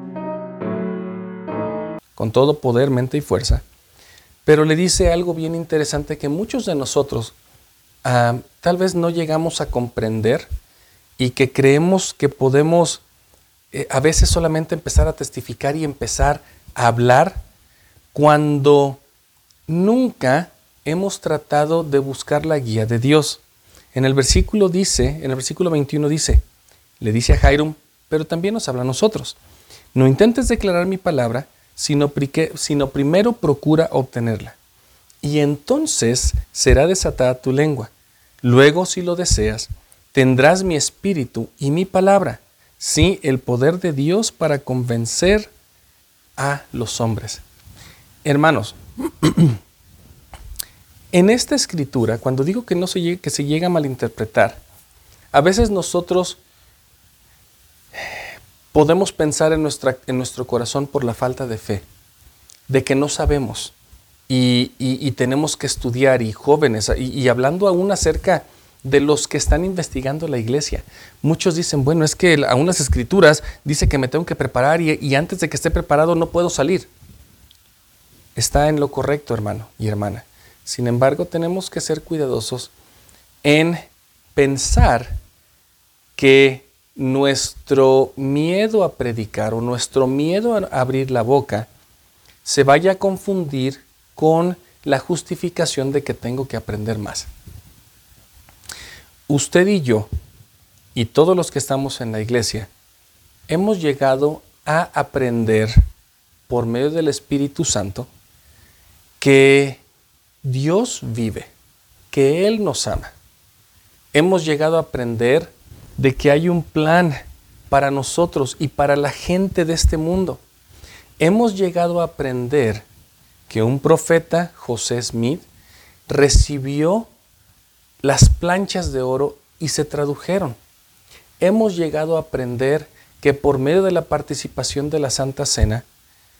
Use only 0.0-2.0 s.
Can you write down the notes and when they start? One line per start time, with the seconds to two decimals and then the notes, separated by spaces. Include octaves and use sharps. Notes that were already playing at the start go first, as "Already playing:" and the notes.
Already playing: C3 F#3
0.16 D#4
0.61 A2 F#3 E4
1.48 A2 E3 D#4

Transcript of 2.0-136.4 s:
con todo poder, mente y fuerza, pero le dice algo bien interesante que muchos de nosotros ah, tal vez no llegamos a comprender y que creemos que podemos eh, a veces solamente empezar a testificar y empezar a hablar cuando nunca hemos tratado de buscar la guía de Dios. En el versículo dice, en el versículo 21 dice, le dice a Jairum, pero también nos habla a nosotros. No intentes declarar mi palabra, sino, sino primero procura obtenerla. Y entonces será desatada tu lengua. Luego, si lo deseas, tendrás mi espíritu y mi palabra, sí, el poder de Dios para convencer a los hombres. Hermanos, en esta escritura, cuando digo que no se que se llega a malinterpretar, a veces nosotros podemos pensar en, nuestra, en nuestro corazón por la falta de fe, de que no sabemos y, tenemos que estudiar y jóvenes, y, y hablando aún acerca de los que están investigando la iglesia. Muchos dicen, bueno, es que aún las escrituras dice que me tengo que preparar y, antes de que esté preparado no puedo salir. Está en lo correcto, hermano y hermana. Sin embargo, tenemos que ser cuidadosos en pensar que nuestro miedo a predicar o nuestro miedo a abrir la boca se vaya a confundir con la justificación de que tengo que aprender más usted y yo y todos los que estamos en la iglesia, hemos llegado a aprender por medio del Espíritu Santo que Dios vive, que Él nos ama. Hemos llegado a aprender de que hay un plan para nosotros y para la gente de este mundo. Hemos llegado a aprender que un profeta, José Smith, recibió las planchas de oro y se tradujeron. Hemos llegado a aprender que por medio de la participación de la Santa Cena,